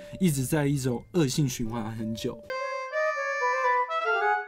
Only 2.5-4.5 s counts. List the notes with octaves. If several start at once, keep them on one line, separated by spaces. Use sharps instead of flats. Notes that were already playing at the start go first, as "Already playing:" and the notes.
Already playing: C5
C#5
D5 D#5
C#5
B4
C5
B4
E5
E5
A4 F5
G4
G#4 F#5